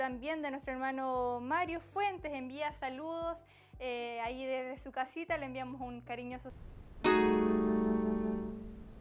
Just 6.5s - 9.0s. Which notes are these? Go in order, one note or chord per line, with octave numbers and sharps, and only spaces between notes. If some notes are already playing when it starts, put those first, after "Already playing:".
G3 A3 D#4 F#4 G#4